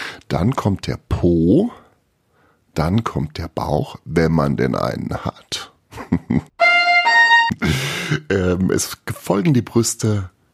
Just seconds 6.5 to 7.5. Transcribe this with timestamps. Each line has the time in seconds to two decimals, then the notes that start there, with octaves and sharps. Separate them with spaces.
6.60 F5
7.05 A#5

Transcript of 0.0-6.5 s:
Dann kommt der Po. Dann kommt der Bauch, wenn man denn einen hat.